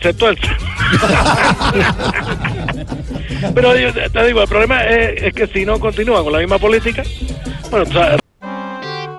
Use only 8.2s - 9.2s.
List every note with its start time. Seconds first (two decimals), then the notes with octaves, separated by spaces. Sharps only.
8.43 G3 C4 C#4 C5
8.83 D3 F#4 G4